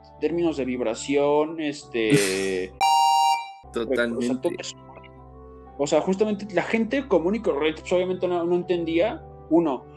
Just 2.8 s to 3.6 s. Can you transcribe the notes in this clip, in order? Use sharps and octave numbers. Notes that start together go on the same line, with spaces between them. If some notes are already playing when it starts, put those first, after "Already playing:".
G5 A#5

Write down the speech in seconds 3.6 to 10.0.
Totalmente. O sea, justamente la gente común y correcta, pues, obviamente no, entendía, uno.